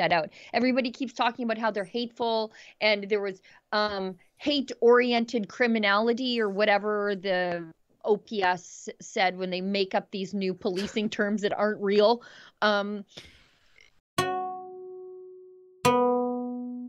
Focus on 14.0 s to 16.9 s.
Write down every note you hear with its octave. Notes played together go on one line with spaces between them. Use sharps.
F#4
B3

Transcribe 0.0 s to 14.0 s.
that out. Everybody keeps talking about how they're hateful and there was um, hate oriented criminality or whatever the OPS said when they make up these new policing terms that aren't real. Um,